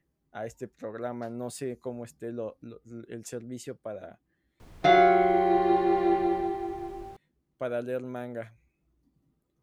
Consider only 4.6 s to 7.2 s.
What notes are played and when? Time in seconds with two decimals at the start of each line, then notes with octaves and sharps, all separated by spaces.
4.84 F#3 F4 G4 F5 F#5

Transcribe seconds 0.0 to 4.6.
a este programa, no sé cómo esté el servicio para,